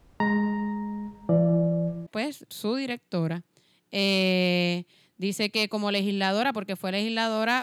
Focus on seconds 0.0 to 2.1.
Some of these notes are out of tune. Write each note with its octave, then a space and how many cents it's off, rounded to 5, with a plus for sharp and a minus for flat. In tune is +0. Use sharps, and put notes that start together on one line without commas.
G#3 +0 A#5 +0
E3 +40 D5 +5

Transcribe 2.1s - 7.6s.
pues su directora. Eh, Dice que como legisladora, porque fue legisladora